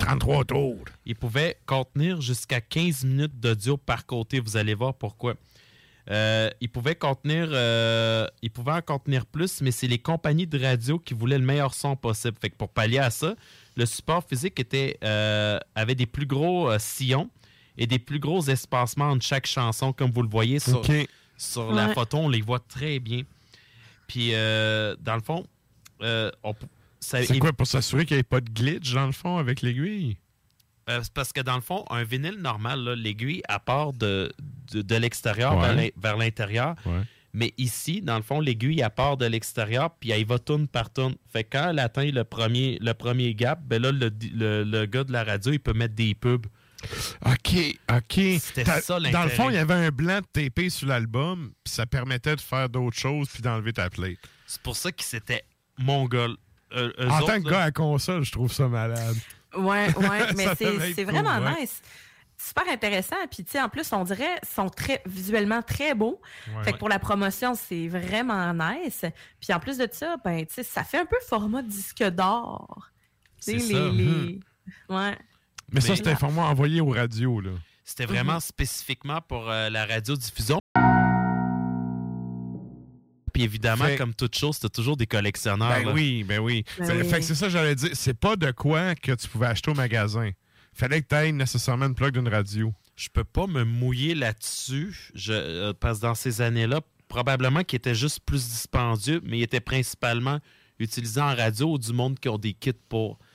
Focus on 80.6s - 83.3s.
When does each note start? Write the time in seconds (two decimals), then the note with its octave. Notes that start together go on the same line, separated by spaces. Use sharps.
80.75 B1 F5 F#5 A#5